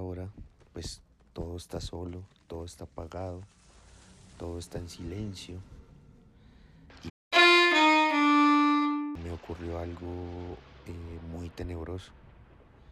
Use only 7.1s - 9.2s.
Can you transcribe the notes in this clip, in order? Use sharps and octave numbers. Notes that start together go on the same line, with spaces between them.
F4
D#4
D4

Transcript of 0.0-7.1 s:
hora, pues todo está solo, todo está apagado, todo está en silencio y